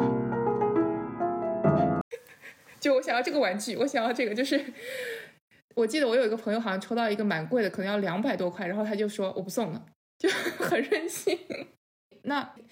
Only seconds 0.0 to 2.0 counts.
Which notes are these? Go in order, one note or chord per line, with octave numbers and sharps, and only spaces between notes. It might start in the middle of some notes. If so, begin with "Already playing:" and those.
Already playing: C2 A#2 G3 A#4
A#4
G#4
G#4
E4
F4
E5
G1 F2 E3 G#3 E5
F5